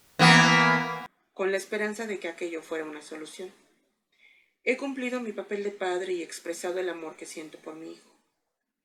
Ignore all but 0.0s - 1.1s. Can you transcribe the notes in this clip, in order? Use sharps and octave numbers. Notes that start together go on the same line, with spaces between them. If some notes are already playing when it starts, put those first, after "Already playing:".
E3 A#3 B3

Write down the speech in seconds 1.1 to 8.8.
con la esperanza de que aquello fuera una solución. He cumplido mi papel de padre y expresado el amor que siento por mi hijo.